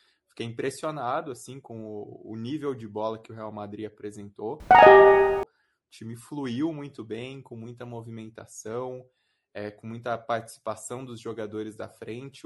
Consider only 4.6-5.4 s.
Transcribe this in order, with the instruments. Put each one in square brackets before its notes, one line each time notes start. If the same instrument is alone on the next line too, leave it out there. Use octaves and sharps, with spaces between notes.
[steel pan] F#5
A#5
G#5
D#5
G4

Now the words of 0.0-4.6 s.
Fiquei impressionado assim com o, o nível de bola que o Real Madrid apresentou.